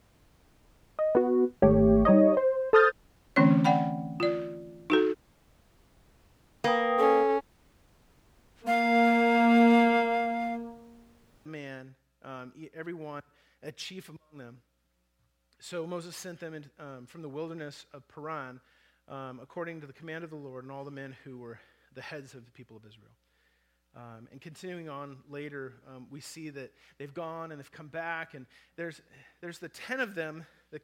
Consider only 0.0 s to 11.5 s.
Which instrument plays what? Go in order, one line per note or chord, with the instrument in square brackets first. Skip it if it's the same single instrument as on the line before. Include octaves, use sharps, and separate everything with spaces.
[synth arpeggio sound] D#5
B3 F#4
G#1 A3 G4 C#5
G3 D#4 C#5 D#5
C5
A4 C5 D#6 F6 G6 A6
[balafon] D3 E3 A3 C4 C#4 C#5
D5 F#5 G5 B5
F4 D5
D#4 F#4 A4
[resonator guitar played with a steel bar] A#3 [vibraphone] B4 G5 D#6
[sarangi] C#4 [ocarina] A4
[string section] A#3 [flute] F5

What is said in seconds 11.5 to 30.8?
man, um, every one, a chief among them. So Moses sent them in, um, from the wilderness of Paran, um, according to the command of the Lord, and all the men who were the heads of the people of Israel. Um, and continuing on later, um, we see that they've gone and they've come back, and there's, there's the 10 of them that